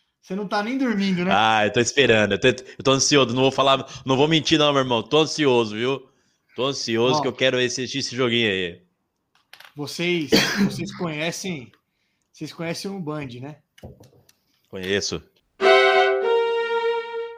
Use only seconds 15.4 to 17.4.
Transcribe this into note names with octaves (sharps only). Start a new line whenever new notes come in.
G4 C5 E5 F#5
A#4